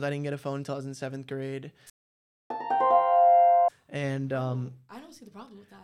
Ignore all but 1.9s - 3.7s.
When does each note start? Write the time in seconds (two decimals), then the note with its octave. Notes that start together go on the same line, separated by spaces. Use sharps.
2.50 A5
2.60 A#5
2.70 G5
2.80 C5
2.90 F5